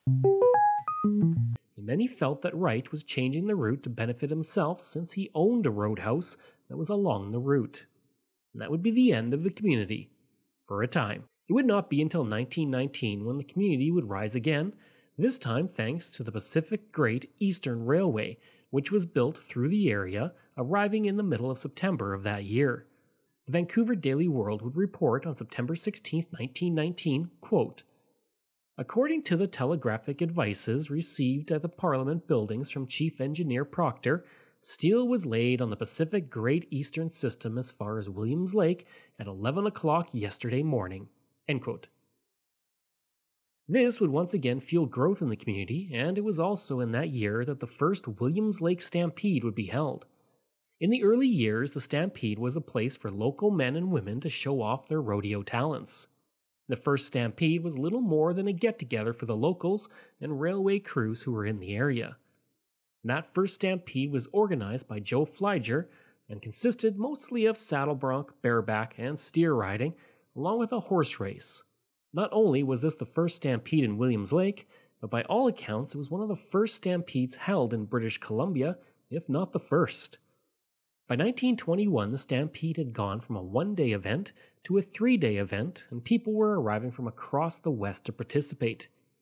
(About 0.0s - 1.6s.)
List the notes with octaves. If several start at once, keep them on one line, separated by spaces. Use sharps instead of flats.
C3
G4
B4
G#5
D#6
G#3
E3
A#2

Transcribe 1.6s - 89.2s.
and many felt that Wright was changing the route to benefit himself since he owned a roadhouse that was along the route. And that would be the end of the community. For a time. It would not be until 1919 when the community would rise again, this time thanks to the Pacific Great Eastern Railway, which was built through the area, arriving in the middle of September of that year. The Vancouver Daily World would report on September 16, 1919, quote, According to the telegraphic advices received at the Parliament buildings from Chief Engineer Proctor, steel was laid on the Pacific Great Eastern System as far as Williams Lake at 11 o'clock yesterday morning. This would once again fuel growth in the community, and it was also in that year that the first Williams Lake Stampede would be held. In the early years, the Stampede was a place for local men and women to show off their rodeo talents. The first Stampede was little more than a get together for the locals and railway crews who were in the area. That first Stampede was organized by Joe Flyger and consisted mostly of saddle bronc, bareback, and steer riding along with a horse race. Not only was this the first stampede in Williams Lake, but by all accounts it was one of the first stampedes held in British Columbia, if not the first. By 1921, the stampede had gone from a one day event to a three day event, and people were arriving from across the West to participate.